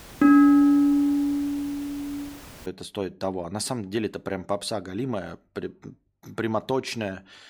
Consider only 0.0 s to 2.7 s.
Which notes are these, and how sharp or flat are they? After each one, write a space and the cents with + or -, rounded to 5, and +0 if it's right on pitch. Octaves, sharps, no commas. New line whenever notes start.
D4 -45